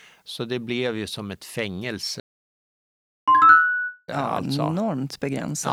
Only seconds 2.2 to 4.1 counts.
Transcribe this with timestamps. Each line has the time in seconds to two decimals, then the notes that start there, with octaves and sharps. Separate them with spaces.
3.28 C6
3.35 G#6
3.42 E6
3.49 F#6